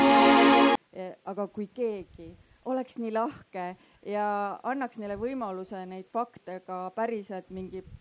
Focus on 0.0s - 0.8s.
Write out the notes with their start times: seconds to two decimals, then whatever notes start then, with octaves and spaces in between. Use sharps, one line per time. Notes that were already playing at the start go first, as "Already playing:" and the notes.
Already playing: A#3 C#4 F4 G#4
0.22 G#5